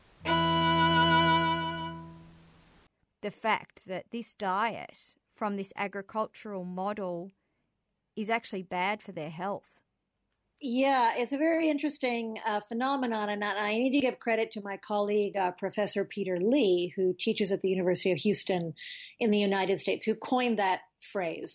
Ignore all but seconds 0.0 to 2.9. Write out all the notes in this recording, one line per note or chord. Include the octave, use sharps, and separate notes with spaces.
E2 E4 F#6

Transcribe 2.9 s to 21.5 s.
the fact that this diet from this agricultural model is actually bad for their health? Yeah, it's a very interesting uh, phenomenon, and I need to give credit to my colleague, uh, Professor Peter Li, who teaches at the University of Houston in the United States, who coined that phrase.